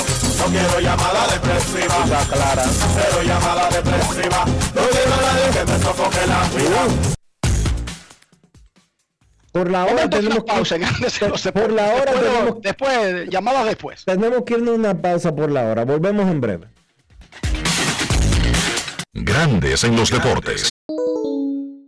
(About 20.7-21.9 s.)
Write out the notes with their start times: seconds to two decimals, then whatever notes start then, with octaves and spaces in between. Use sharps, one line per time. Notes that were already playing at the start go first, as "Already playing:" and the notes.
20.89 D#4
20.98 B4
21.07 D#4
21.16 A4
21.24 C#4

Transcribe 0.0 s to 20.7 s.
No quiero llamada depresiva. Está clara. Cero llamada depresiva. No quiero a nadie que me sofoque la vida. Por la hora tenemos que, pausa los por la hora Después, tenemos, después, llamadas después. tenemos que irnos a una pausa por la hora. Volvemos en breve. Grandes en los deportes.